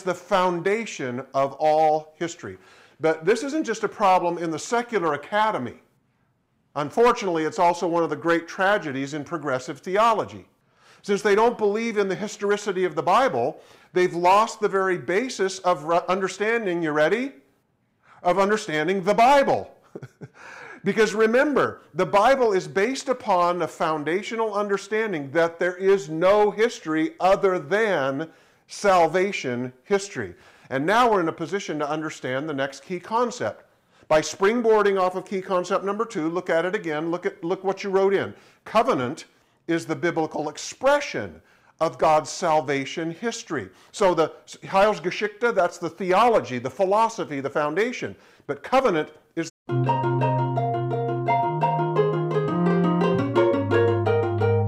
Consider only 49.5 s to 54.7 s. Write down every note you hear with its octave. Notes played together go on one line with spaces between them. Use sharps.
C3 F4
C5 D#5 A#5
C3 F4
C5 D#5 A#5
F4
A#4 F5
C3 F4
A#4 F5
F4
C5 F5 A#5
D#3 F4
C5 F5 A#5
F4
G#4 C5
F4
G#4 C5
F3 D#4
G4 C5
D#4
G4 C5
A#2 C#4
F4 A#4 C#5
G#2 C#4
F4 A#4 C#5
F4
A#4 D#5 G5
G#2 F4
A#4 D#5 G5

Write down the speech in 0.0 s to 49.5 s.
the foundation of all history. But this isn't just a problem in the secular academy. Unfortunately, it's also one of the great tragedies in progressive theology. Since they don't believe in the historicity of the Bible, they've lost the very basis of understanding, you ready? of understanding the Bible. because remember, the Bible is based upon a foundational understanding that there is no history other than salvation history. And now we're in a position to understand the next key concept. By springboarding off of key concept number two, look at it again. Look at look what you wrote in. Covenant is the biblical expression of God's salvation history. So the Heilsgeschichte, that's the theology, the philosophy, the foundation. But covenant is